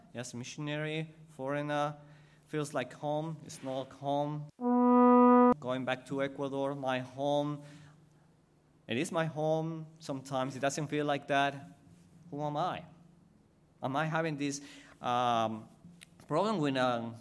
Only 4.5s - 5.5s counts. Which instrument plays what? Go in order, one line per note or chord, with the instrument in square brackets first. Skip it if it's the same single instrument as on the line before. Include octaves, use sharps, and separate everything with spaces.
[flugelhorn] B3